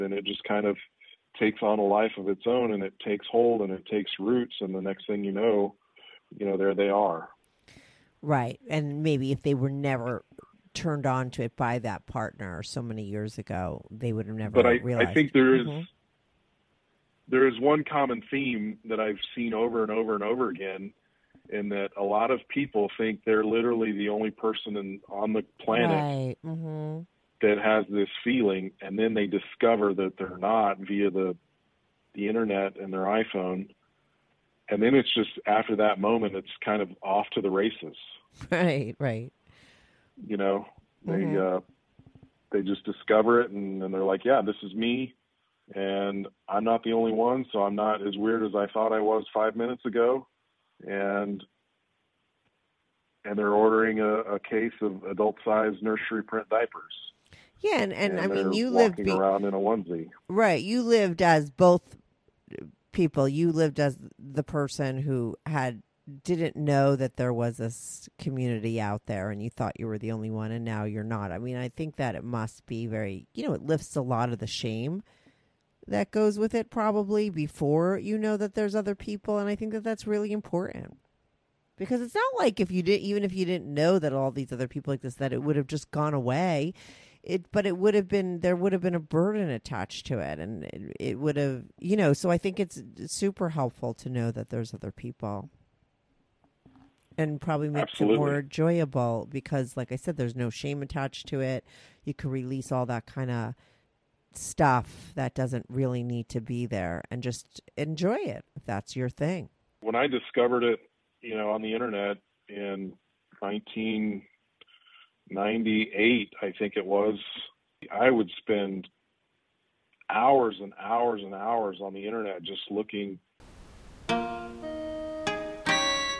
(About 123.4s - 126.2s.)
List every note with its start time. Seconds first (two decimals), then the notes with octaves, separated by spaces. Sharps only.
124.09 A#3 F4
124.63 D#4
125.27 G#4
125.66 C#4 D#4 G4 C#5 B6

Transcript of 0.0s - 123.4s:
and it just kind of takes on a life of its own and it takes hold and it takes roots and the next thing you know you know there they are Right. And maybe if they were never turned on to it by that partner so many years ago, they would have never but I, realized. I think there is- Mhm. there is one common theme that I've seen over and over and over again in that a lot of people think they're literally the only person in, on the planet Right. hmm that has this feeling and then they discover that they're not via the the internet and their iPhone and then it's just after that moment it's kind of off to the races Right. Right. you know they Mhm. uh they just discover it and, and they're like yeah this is me and i'm not the only one so i'm not as weird as i thought i was five minutes ago and and they're ordering a, a case of adult sized nursery print diapers Yeah. And, and, I mean, you lived. Be- around in a onesie Right. You lived as both people. You lived as the person who had didn't know that there was this community out there and you thought you were the only one and now you're not. I mean, I think that it must be very, you know, it lifts a lot of the shame that goes with it probably before you know that there's other people and I think that that's really important. Because it's not like if you did even if you didn't know that all these other people exist that it would have just gone away it but it would have been there would have been a burden attached to it and it, it would have you know so i think it's super helpful to know that there's other people. And probably makes Absolutely. it more enjoyable because like i said there's no shame attached to it. You can release all that kind of stuff that doesn't really need to be there and just enjoy it if that's your thing. When I discovered it, you know, on the internet in 1998, I think it was, I would spend hours and hours and hours on the internet just looking